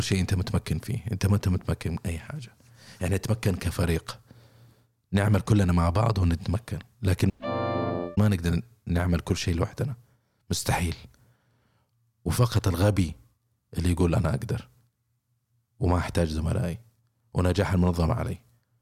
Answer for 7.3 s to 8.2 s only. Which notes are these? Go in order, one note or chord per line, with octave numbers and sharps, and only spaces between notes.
G2 B2 A#3 C4 E4 F4 D5
F2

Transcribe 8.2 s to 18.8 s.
ما نقدر نعمل كل شيء لوحدنا. مستحيل. وفقط الغبي اللي يقول أنا أقدر وما أحتاج زملائي. ونجاح المنظمة علي.